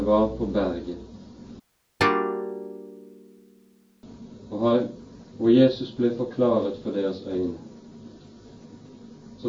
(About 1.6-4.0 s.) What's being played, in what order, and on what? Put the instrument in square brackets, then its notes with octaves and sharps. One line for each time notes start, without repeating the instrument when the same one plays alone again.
[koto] G3 A#3 D4 F4 F#4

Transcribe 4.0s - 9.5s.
hvor Jesus ble forklaret for deres øyne, så